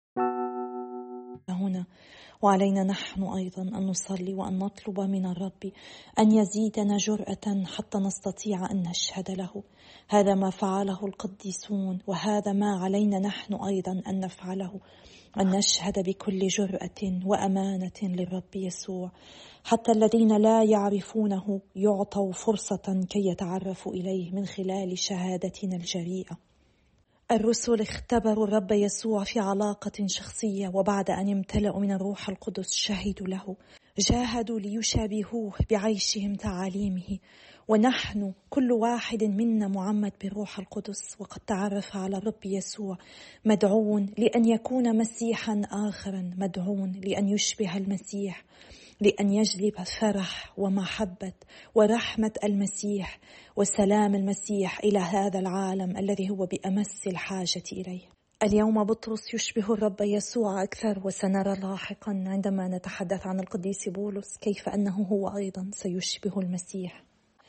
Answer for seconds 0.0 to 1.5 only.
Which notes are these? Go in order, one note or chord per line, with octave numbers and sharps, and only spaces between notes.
B3 F#4 F#5 A5 E6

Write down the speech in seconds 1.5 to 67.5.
هنا. وعلينا نحن أيضا أن نصلي وأن نطلب من الرب أن يزيدنا جرأة حتى نستطيع أن نشهد له. هذا ما فعله القديسون وهذا ما علينا نحن أيضا أن نفعله أن نشهد بكل جرأة وأمانة للرب يسوع. حتى الذين لا يعرفونه يعطوا فرصة كي يتعرفوا إليه من خلال شهادتنا الجريئة. الرسل اختبروا الرب يسوع في علاقة شخصية وبعد أن امتلأوا من الروح القدس شهدوا له. جاهدوا ليشابهوه بعيشهم تعاليمه. ونحن كل واحد منا معمد بالروح القدس وقد تعرف على الرب يسوع مدعون لأن يكون مسيحا آخرا مدعون لأن يشبه المسيح. لأن يجلب فرح ومحبة ورحمة المسيح وسلام المسيح إلى هذا العالم الذي هو بأمس الحاجة إليه. اليوم بطرس يشبه الرب يسوع أكثر وسنرى لاحقا عندما نتحدث عن القديس بولس كيف أنه هو أيضا سيشبه المسيح.